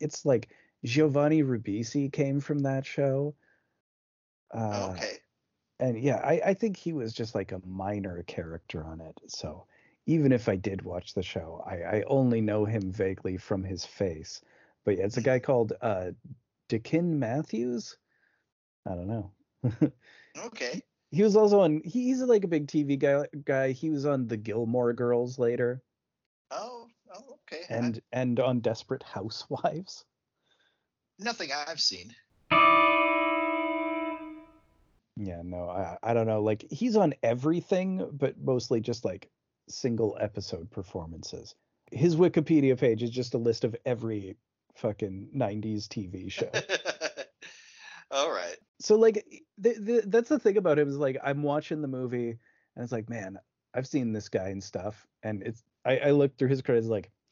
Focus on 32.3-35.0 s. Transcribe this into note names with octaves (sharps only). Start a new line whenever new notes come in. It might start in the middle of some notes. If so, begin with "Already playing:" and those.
D#4 E4 D5